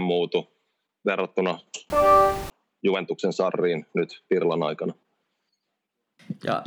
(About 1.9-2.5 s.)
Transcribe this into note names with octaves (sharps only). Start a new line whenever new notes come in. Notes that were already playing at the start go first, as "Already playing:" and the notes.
D4 G4 D5 G5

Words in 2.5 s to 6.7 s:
Juventuksen sarriin nyt Pirlon aikana. Ja